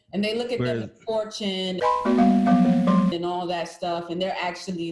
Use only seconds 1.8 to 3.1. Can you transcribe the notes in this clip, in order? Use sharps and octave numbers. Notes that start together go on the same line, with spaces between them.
B4 D#5 G#5 B5 C6
A3 B3 F#4 D5
G3 A#3 B3 F5
F3 F#3 B3 F5
F3 A#3
F3 F#3 G#3 C6